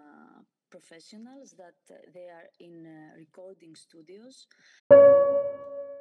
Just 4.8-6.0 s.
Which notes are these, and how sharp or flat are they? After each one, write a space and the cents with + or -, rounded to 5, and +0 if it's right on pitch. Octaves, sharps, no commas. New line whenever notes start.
C#5 +25